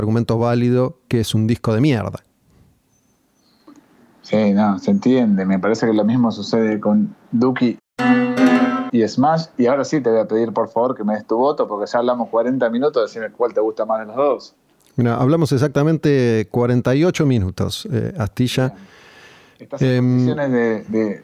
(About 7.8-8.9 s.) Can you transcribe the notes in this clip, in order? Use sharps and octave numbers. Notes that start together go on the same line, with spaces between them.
C3 B3
F3 G#3 C4
B3
C4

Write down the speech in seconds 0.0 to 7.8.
argumento válido que es un disco de mierda. Sí, no, se entiende. Me parece que lo mismo sucede con Duki